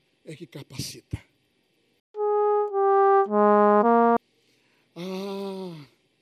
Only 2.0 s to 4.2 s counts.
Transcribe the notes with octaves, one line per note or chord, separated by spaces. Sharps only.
G#4
G4
G#3
A#3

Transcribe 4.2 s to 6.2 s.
Ah,